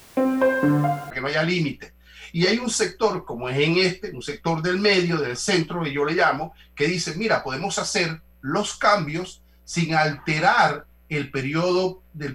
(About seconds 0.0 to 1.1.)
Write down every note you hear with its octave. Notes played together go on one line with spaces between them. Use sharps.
C4
C5
D3
F5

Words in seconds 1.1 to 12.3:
que no haya límite. Y hay un sector, como es en este, un sector del medio, del centro, que yo le llamo, que dice, mira, podemos hacer los cambios sin alterar el periodo del